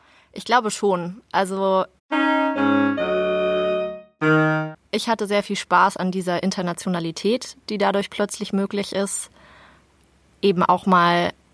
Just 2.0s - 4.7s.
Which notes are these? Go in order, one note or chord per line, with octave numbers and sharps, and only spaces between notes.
C#4 D#4
G#2 C#4
D2 F#3 D#5
D#3